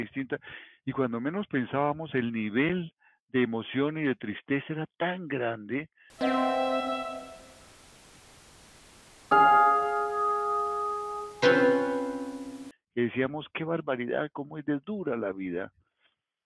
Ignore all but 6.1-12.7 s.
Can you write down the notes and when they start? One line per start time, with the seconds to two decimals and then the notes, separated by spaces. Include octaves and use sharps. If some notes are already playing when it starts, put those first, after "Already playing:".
6.21 C4 B4 D#5 E5 F#5
9.31 G#4 F5
11.42 C4 C#4 F4 B4 C5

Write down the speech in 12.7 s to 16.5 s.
que decíamos qué barbaridad, cómo es de dura la vida.